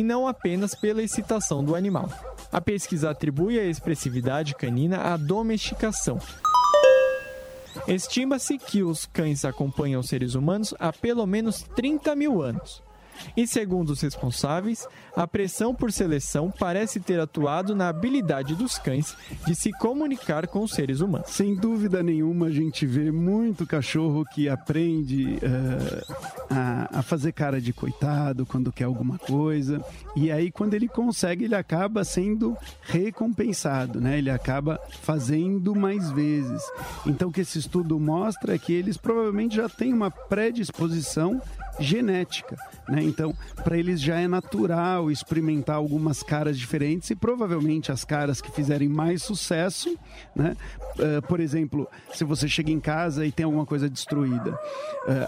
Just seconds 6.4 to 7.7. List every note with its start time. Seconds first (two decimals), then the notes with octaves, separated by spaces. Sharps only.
6.45 D#6
6.54 B5
6.64 D6
6.74 D5
6.83 C5